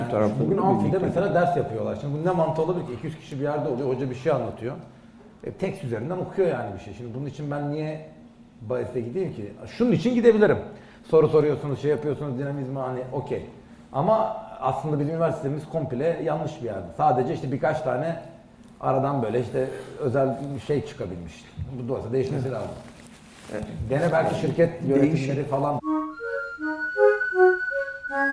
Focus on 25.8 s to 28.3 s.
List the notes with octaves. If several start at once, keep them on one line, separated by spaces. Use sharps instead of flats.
D#4 C#6
F6
A#4 C#5 F#6
F6
D#4 F#6
G#4 C5
F#4
C#5
C#4 G#6